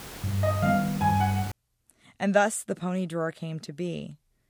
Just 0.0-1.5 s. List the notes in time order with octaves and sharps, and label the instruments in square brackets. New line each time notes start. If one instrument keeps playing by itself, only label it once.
[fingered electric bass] G2
[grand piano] D#5
[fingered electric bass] D#3 G3 B3 [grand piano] F5
[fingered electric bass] G2 [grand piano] G#5
[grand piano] F#5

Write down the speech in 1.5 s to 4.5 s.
And thus the pony drawer came to be.